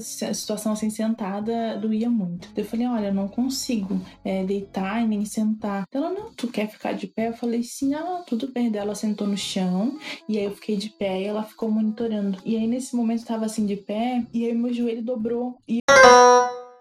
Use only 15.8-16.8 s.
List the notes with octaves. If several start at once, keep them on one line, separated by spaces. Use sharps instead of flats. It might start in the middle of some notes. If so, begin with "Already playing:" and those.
C#4
C5
B3